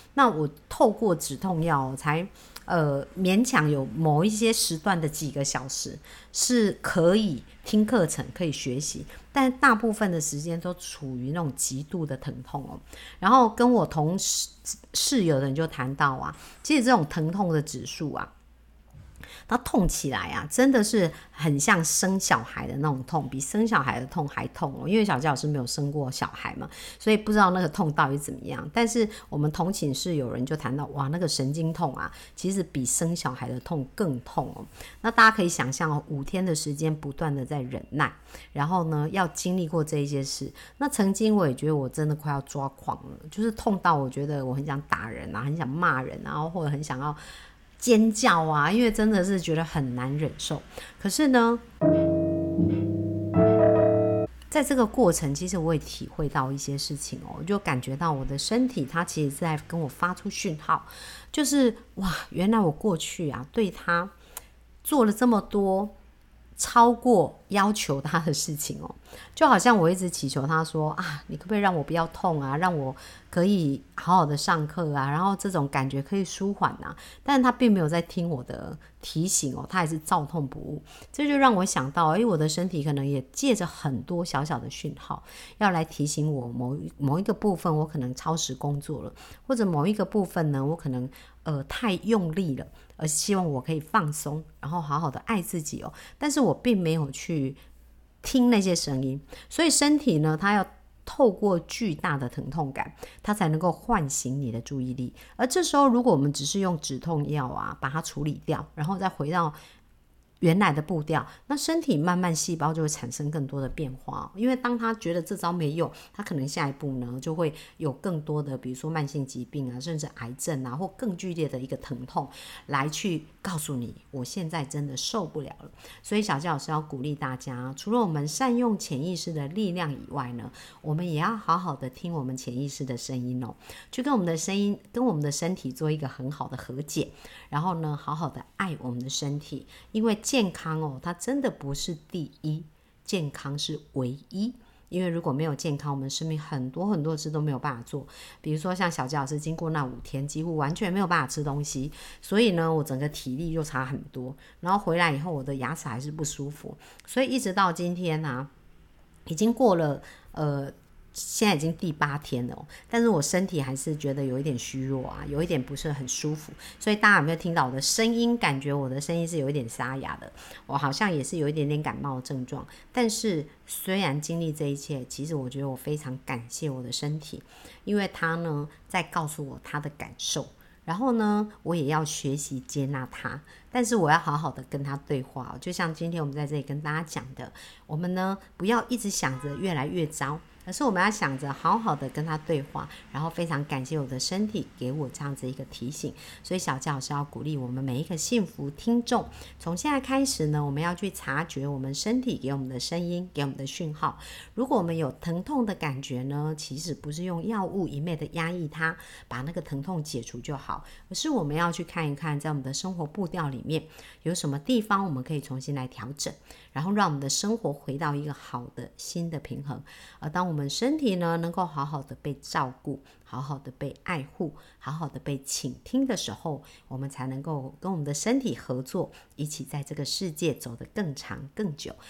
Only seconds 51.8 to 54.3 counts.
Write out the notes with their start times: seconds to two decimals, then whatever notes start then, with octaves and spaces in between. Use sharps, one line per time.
51.81 F#2 C#3 E3 D#5
52.58 G#2 E3 G3
53.34 A2 F#3 A3 E5
53.59 D#5
53.76 D#5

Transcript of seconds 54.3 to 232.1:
在这个过程，其实我也体会到一些事情哦，就感觉到我的身体它其实在跟我发出讯号，就是哇，原来我过去啊对他做了这么多。超过要求他的事情哦，就好像我一直祈求他说啊，你可不可以让我不要痛啊，让我可以好好的上课啊，然后这种感觉可以舒缓啊，但是他并没有在听我的提醒哦，他还是照痛不误，这就让我想到，哎，我的身体可能也借着很多小小的讯号，要来提醒我某某一个部分，我可能超时工作了，或者某一个部分呢，我可能。呃，太用力了，而希望我可以放松，然后好好的爱自己哦。但是我并没有去听那些声音，所以身体呢，它要透过巨大的疼痛感，它才能够唤醒你的注意力。而这时候，如果我们只是用止痛药啊，把它处理掉，然后再回到。原来的步调，那身体慢慢细胞就会产生更多的变化。因为当他觉得这招没用，他可能下一步呢就会有更多的，比如说慢性疾病啊，甚至癌症啊，或更剧烈的一个疼痛来去告诉你，我现在真的受不了了。所以小纪老师要鼓励大家，除了我们善用潜意识的力量以外呢，我们也要好好的听我们潜意识的声音哦，去跟我们的声音、跟我们的身体做一个很好的和解，然后呢，好好的爱我们的身体，因为。健康哦，它真的不是第一，健康是唯一。因为如果没有健康，我们生命很多很多事都没有办法做。比如说像小吉老师，经过那五天，几乎完全没有办法吃东西，所以呢，我整个体力就差很多。然后回来以后，我的牙齿还是不舒服，所以一直到今天呢，已经过了呃。现在已经第八天了，但是我身体还是觉得有一点虚弱啊，有一点不是很舒服。所以大家有没有听到我的声音？感觉我的声音是有一点沙哑的，我好像也是有一点点感冒症状。但是虽然经历这一切，其实我觉得我非常感谢我的身体，因为它呢在告诉我它的感受。然后呢，我也要学习接纳他，但是我要好好的跟他对话。就像今天我们在这里跟大家讲的，我们呢不要一直想着越来越糟，而是我们要想着好好的跟他对话，然后非常感谢我的身体给我这样子一个提醒。所以小教师要鼓励我们每一个幸福听众，从现在开始呢，我们要去察觉我们身体给我们的声音，给我们的讯号。如果我们有疼痛的感觉呢，其实不是用药物一昧的压抑它，把那个疼痛解除就好，而是我们要去看一看，在我们的生活步调里面有什么地方我们可以重新来调整，然后让我们的生活回到一个好的新的平衡。而当我我们身体呢能够好好的被照顾，好好的被爱护，好好的被倾听的时候，我们才能够跟我们的身体合作，一起在这个世界走得更长更久，